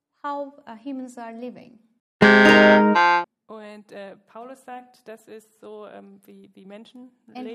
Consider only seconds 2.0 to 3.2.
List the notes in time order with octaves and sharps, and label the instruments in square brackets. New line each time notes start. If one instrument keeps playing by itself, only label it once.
[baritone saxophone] C3 [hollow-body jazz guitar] G#3
[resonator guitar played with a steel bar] D#4 A#4
[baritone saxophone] F3